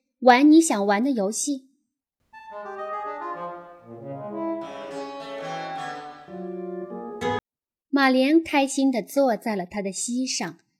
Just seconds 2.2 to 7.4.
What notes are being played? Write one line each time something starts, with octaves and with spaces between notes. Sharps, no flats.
A5
G#3
G4
D#5
G#4
D4
F4
F3
A#2
C#3
G#3
E4
G2 C#3
C#4
A3
B2 E3 C4
D3 B3
F#3 F4 D5
A#3 G#4
G#2 A#3 B3 G#4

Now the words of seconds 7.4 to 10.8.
马莲开心地坐在了他的膝上，